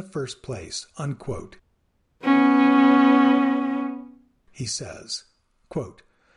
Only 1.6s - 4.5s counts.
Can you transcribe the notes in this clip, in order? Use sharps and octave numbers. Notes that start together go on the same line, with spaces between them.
B3 C#4